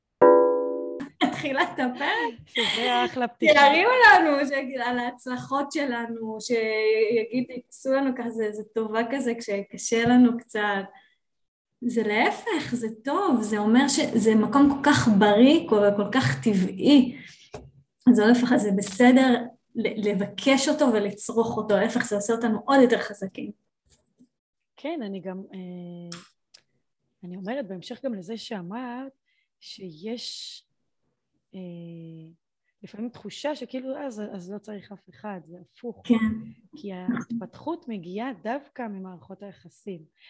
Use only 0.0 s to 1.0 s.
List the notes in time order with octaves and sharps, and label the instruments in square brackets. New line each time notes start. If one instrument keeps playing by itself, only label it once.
[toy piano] C#4 E4 F4 G#4 B4 D5